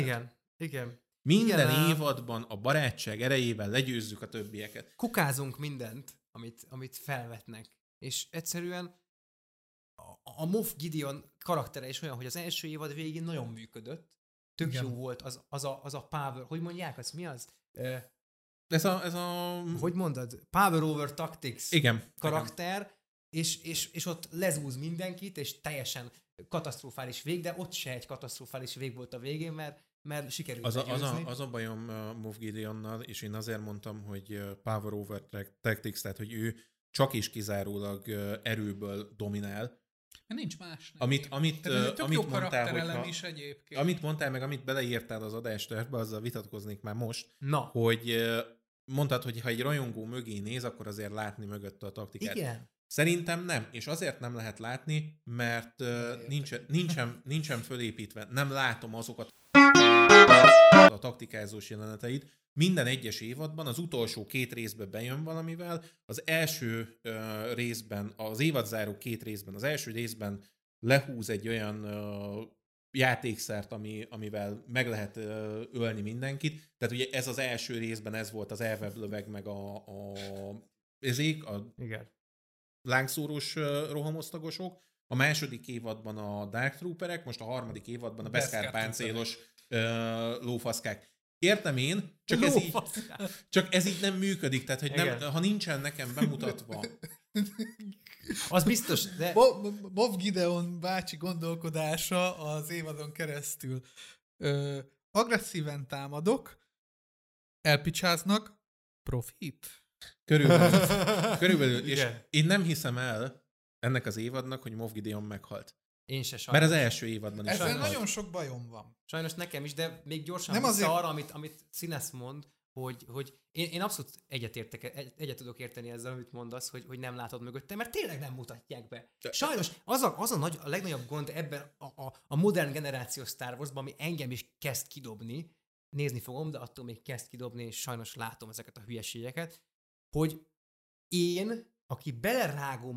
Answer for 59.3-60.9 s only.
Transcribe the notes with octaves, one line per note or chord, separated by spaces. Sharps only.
C#4
A#2 F4
G3 F4 G#4
B2 D#5 E5
D#5 E5
F#3 D4